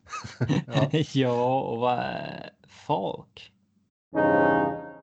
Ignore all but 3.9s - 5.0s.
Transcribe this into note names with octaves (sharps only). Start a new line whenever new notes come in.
E2 G2 C#3 F3 C#4 D#4